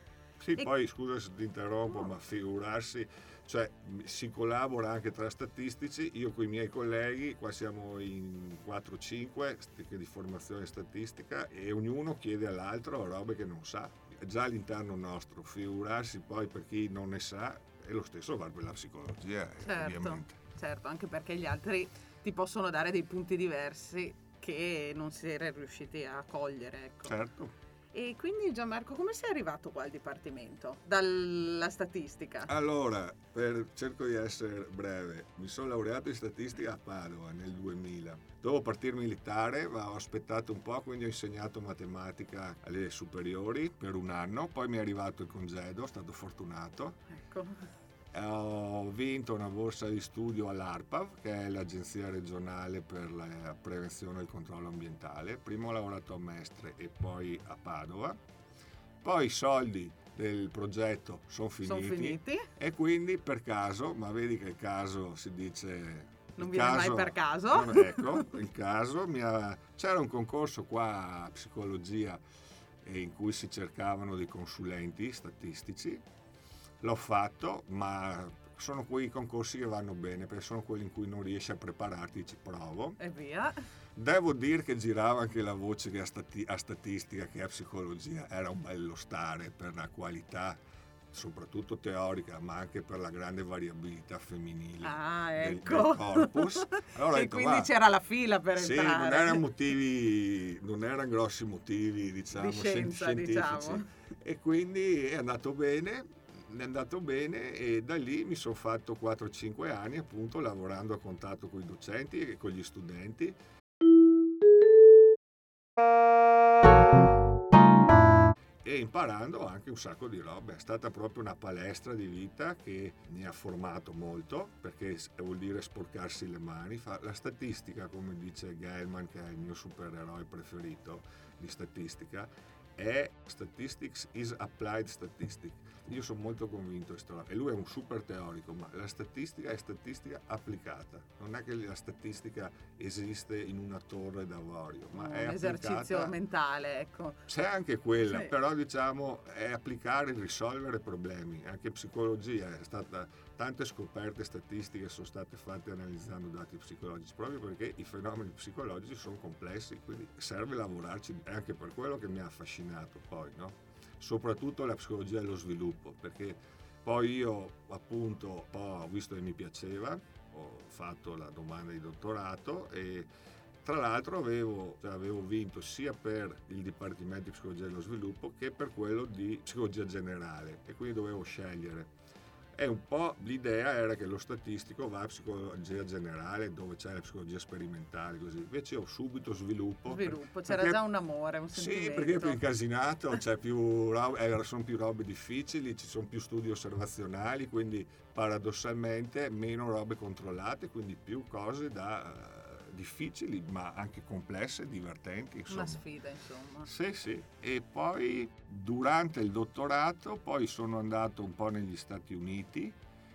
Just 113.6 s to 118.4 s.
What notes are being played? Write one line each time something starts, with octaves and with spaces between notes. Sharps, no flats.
E4
G#4
A4
A#3
A#1 E3 F#4 A4 C#5
C3 F3
G1
C#3 G3 A3 C#4 D#4 F4
F2 A2 D4 E4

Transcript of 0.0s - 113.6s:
Sì, e... poi scusa se ti interrompo, no. ma figurarsi, cioè si collabora anche tra statistici, io con i miei colleghi, qua siamo in 4-5 di formazione statistica e ognuno chiede all'altro robe che non sa, già all'interno nostro, figurarsi poi per chi non ne sa e lo stesso vale per la psicologia, eh, certo, ovviamente. Certo, anche perché gli altri ti possono dare dei punti diversi che non si era riusciti a cogliere. Ecco. Certo. E quindi Gianmarco, come sei arrivato qua al Dipartimento? Dalla statistica? Allora, per, cerco di essere breve, mi sono laureato in statistica a Padova nel 2000. Dopo partire militare ho aspettato un po', quindi ho insegnato matematica alle superiori per un anno, poi mi è arrivato il congedo, sono stato fortunato. Ecco ho vinto una borsa di studio all'ARPAV, che è l'agenzia regionale per la prevenzione e il controllo ambientale. Prima ho lavorato a Mestre e poi a Padova. Poi i soldi del progetto sono finiti, son finiti, e quindi per caso, ma vedi che il caso si dice... Non viene caso, mai per caso. Non, ecco, il caso ha, c'era un concorso qua a psicologia in cui si cercavano dei consulenti statistici l'ho fatto, ma sono quei concorsi che vanno bene perché sono quelli in cui non riesci a prepararti, ci provo. E via. Devo dire che girava anche la voce che a, stati- a statistica che a psicologia era un bello stare per la qualità soprattutto teorica, ma anche per la grande variabilità femminile ah, ecco. del, del corpus. Allora, e detto, quindi c'era la fila per sì, entrare. non erano motivi, non erano grossi motivi, diciamo, Di scienza, scientifici. Diciamo. E quindi è andato bene è andato bene e da lì mi sono fatto 4-5 anni appunto lavorando a contatto con i docenti e con gli studenti